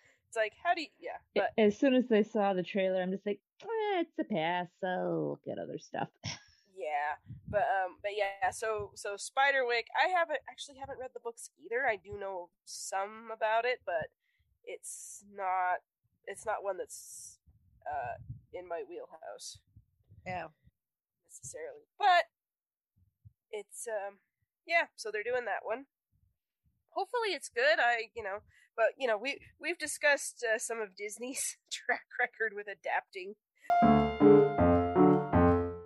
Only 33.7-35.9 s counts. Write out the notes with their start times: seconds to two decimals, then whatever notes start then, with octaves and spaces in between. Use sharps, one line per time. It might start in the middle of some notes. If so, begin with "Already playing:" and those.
Already playing: F5
33.82 D2
34.20 D3 G#3
34.58 F2
34.96 D3 F#3
35.33 F2